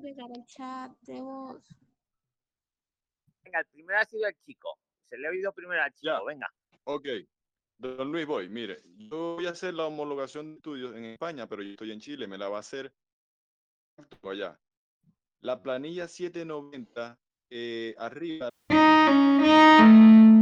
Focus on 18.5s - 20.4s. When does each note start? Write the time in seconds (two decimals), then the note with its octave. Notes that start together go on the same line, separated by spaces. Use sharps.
18.71 D#4
19.07 C#4
19.43 D#4
19.79 A3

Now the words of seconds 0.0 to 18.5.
llegar al chat de voz. Venga, el primero ha sido el chico. Se le ha oído primero al chico, Ya. venga. Ok. Don Luis, voy. Mire, yo voy a hacer la homologación de estudios en España, pero yo estoy en Chile, me la va a hacer allá. La planilla 790, eh, arriba,